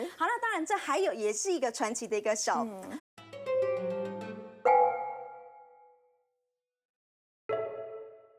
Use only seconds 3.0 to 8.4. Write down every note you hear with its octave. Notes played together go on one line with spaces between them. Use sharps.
E4
C#5
C5
G4
F#3
F3
D#4
A3
B4 F5 G5 G#5
A4 C#5 E5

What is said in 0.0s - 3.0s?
好，那当然，这还有也是一个传奇的一个小。